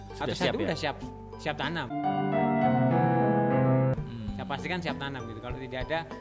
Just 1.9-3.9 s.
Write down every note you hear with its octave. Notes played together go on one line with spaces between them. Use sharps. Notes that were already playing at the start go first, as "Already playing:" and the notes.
Already playing: D3 F5
G3 F#5
A#3 E5
C3 F#5
E3
G#3
C3